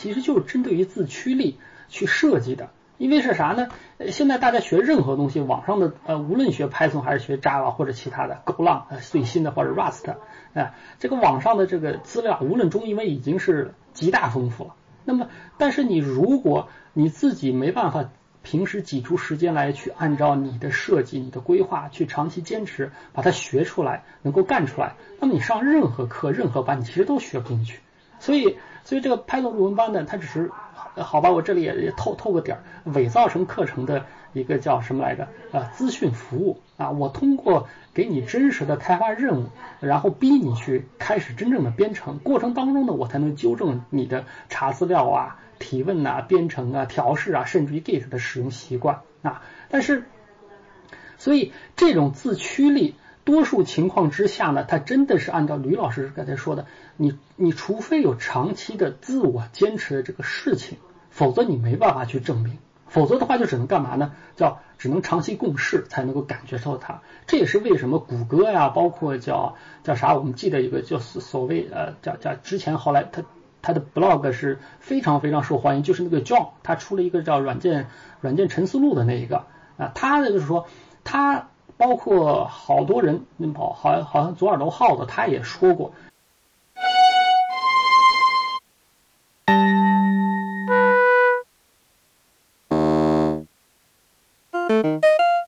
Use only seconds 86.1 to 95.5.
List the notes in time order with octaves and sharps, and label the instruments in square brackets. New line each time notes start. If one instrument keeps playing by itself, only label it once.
[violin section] F#5
C6
[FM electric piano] G3 A5 A#6
[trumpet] B4
[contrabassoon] D#2
[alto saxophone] F4
A3
D#3
D#5
F5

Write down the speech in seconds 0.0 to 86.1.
其实就是针对于自驱力去设计的。因为是啥呢？现在大家学任何东西，网上的呃，无论学 Python 还是学 Java 或者其他的 Golang 呃最新的或者 Rust 啊，这个网上的这个资料，无论中英文已经是极大丰富了。那么，但是你如果你自己没办法平时挤出时间来去按照你的设计、你的规划去长期坚持把它学出来，能够干出来，那么你上任何课、任何班，你其实都学不进去。所以，所以这个 Python 入门班呢，它只是。好吧，我这里也也透透个底儿，伪造成课程的一个叫什么来着？呃，资讯服务啊，我通过给你真实的开发任务，然后逼你去开始真正的编程，过程当中呢，我才能纠正你的查资料啊、提问啊、编程啊、调试啊，甚至于 Git 的使用习惯啊。但是，所以这种自驱力。多数情况之下呢，他真的是按照吕老师刚才说的，你你除非有长期的自我坚持的这个事情，否则你没办法去证明，否则的话就只能干嘛呢？叫只能长期共事才能够感觉到它。这也是为什么谷歌呀，包括叫叫啥，我们记得一个叫所谓呃叫叫之前后来他 他的 blog 是非常非常受欢迎，就是那个 John 他出了一个叫软件 软件沉思录的那一个啊，他的就是说他。包括好多人，好好像好像左耳朵耗子他也说过，